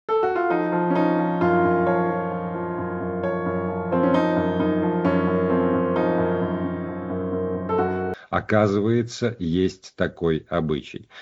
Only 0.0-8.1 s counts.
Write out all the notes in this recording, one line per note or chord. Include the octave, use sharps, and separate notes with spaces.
A4
F#4
F4
F3 D#4
F3
C#4
F3 D#4
F3
F#2 F4
F#2
F3 C#5
F3
F3
F3
F#2
F#2
F3 C#5
F#2
F3
F3 C4
C#4
F3 D#4
F#2
F#2 D#4
F3
F#2 C#4
F#2
F3 C4
F#2
F3 D#4
F#2
F#2
F#2
F3
F#2
F#2
F#2
A4
F#2 F#4